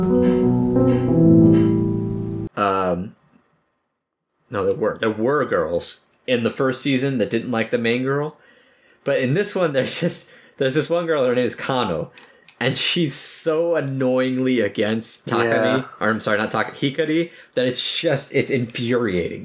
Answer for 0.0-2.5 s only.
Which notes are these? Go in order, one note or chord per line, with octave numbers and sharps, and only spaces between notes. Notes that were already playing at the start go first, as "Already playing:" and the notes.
Already playing: F#3
B3
F#3
B2
B2
C4
C4
E3
A2
G3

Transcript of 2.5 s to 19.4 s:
um, no there were there were girls in the first season that didn't like the main girl, but in this one there's just there's this one girl her name is Kano. And she's so annoyingly against Takami, Yeah. or I'm sorry, not Takami, Hikari, that it's just, it's infuriating.